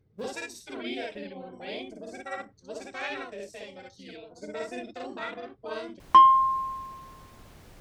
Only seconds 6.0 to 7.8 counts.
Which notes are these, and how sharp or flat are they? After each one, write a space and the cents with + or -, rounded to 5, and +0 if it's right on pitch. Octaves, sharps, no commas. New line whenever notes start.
C6 +20